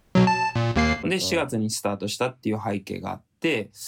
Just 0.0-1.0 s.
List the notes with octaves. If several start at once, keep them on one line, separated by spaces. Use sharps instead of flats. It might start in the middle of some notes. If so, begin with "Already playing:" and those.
B2 F#3
A5
A#2
D#2 A#3 C7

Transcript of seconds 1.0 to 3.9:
うんで、4月にスタートしたっていう背景があって、